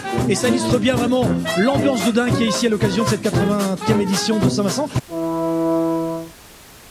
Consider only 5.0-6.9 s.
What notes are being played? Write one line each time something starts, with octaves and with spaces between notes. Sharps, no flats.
E3 E4